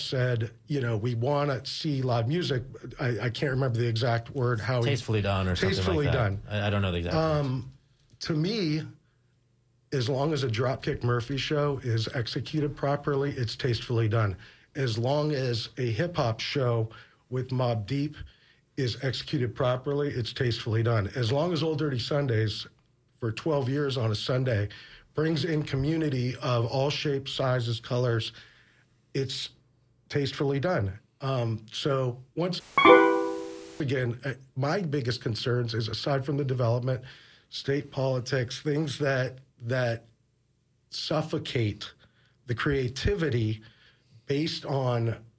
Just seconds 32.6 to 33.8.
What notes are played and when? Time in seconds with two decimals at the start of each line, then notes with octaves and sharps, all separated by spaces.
32.78 C#6
32.85 E4 G4 B4 C6 D6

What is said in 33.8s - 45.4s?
again, uh, my biggest concerns is aside from the development, state politics, things that that suffocate the creativity based on